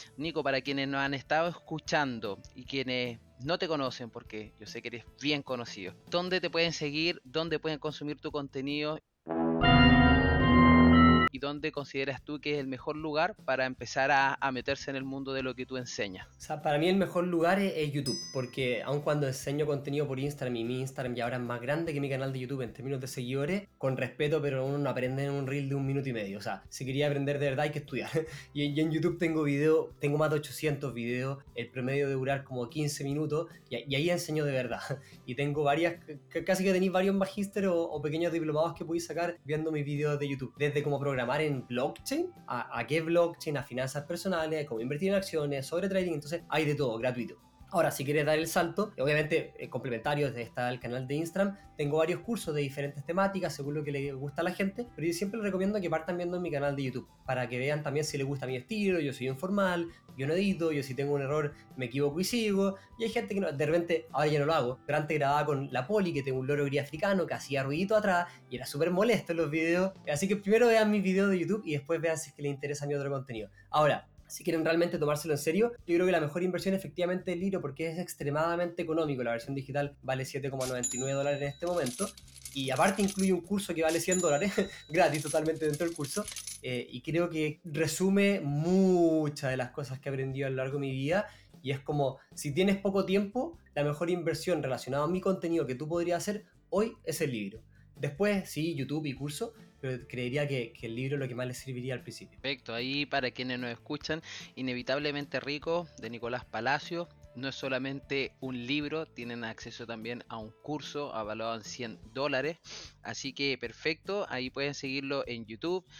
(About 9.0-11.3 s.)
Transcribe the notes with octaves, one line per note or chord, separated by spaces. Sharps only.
E2
D1 D#2 C3 B3 F5 D#6 F6 A#6
F#2 G6
F#1 E2 B2 C6
E6 B6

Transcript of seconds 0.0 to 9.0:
Nico, para quienes nos han estado escuchando y quienes no te conocen, porque yo sé que eres bien conocido, ¿dónde te pueden seguir? ¿Dónde pueden consumir tu contenido?